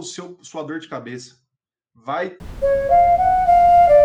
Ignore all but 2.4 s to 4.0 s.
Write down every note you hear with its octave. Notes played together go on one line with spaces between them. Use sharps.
C#5
F5
F#5
F5
D5